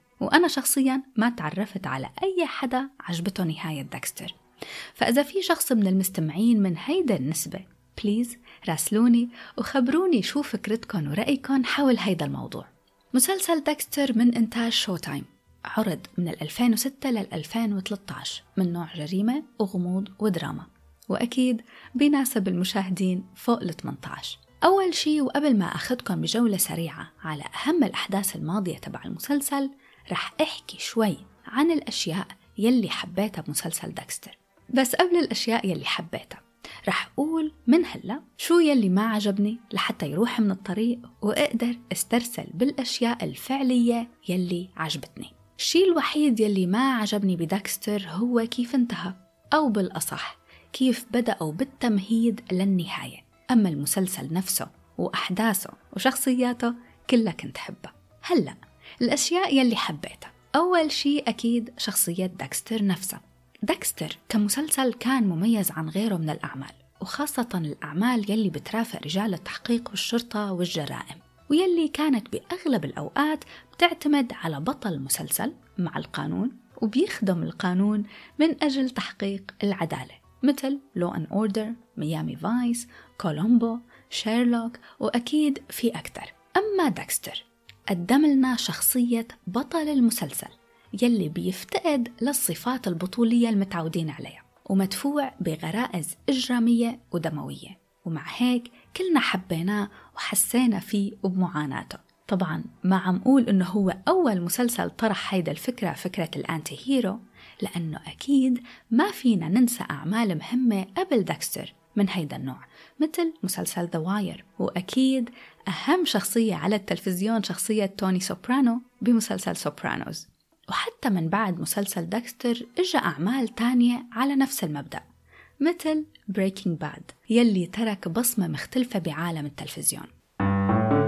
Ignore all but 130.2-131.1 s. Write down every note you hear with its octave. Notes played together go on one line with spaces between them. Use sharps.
G2
A2
D3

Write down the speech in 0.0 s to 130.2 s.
وأنا شخصيا ما تعرفت على أي حدا عجبته نهاية داكستر. فإذا في شخص من المستمعين من هيدا النسبة please راسلوني وخبروني شو فكرتكم ورأيكم حول هيدا الموضوع. مسلسل داكستر من إنتاج Showtime عرض من 2006 لل 2013 من نوع جريمة وغموض ودراما. وأكيد بيناسب المشاهدين فوق ال 18 أول شي وقبل ما أخذكم بجولة سريعة على أهم الأحداث الماضية تبع المسلسل رح أحكي شوي عن الأشياء يلي حبيتها بمسلسل داكستر. بس قبل الأشياء يلي حبيتها رح أقول من هلا شو يلي ما عجبني لحتى يروح من الطريق وأقدر أسترسل بالأشياء الفعلية يلي عجبتني. الشيء الوحيد يلي ما عجبني بداكستر هو كيف انتهى أو بالأصح كيف بدأوا بالتمهيد للنهاية. أما المسلسل نفسه وأحداثه وشخصياته كلها كنت حبها. هلأ الأشياء يلي حبيتها. أول شيء أكيد شخصية داكستر نفسها. داكستر كمسلسل كان مميز عن غيره من الأعمال وخاصة الأعمال يلي بترافق رجال التحقيق والشرطة والجرائم ويلي كانت بأغلب الأوقات بتعتمد على بطل المسلسل مع القانون وبيخدم القانون من أجل تحقيق العدالة مثل Law and Order، Miami Vice، كولومبو، شيرلوك وأكيد في أكثر. أما داكستر قدم لنا شخصية بطل المسلسل. يلي بيفتقد للصفات البطولية المتعودين عليها ومدفوع بغرائز إجرامية ودموية. ومع هيك كلنا حبيناه وحسينا فيه وبمعاناته طبعا ما عم قول إنه هو أول مسلسل طرح هيدا الفكرة فكرة ال anti hero لأنه أكيد ما فينا ننسى أعمال مهمة قبل داكستر من هيدا النوع مثل مسلسل The Wire وأكيد أهم شخصية على التلفزيون شخصية توني سوبرانو بمسلسل Sopranos. وحتى من بعد مسلسل داكستر إجا أعمال تانية على نفس المبدأ مثل Breaking Bad يلي ترك بصمة مختلفة بعالم التلفزيون.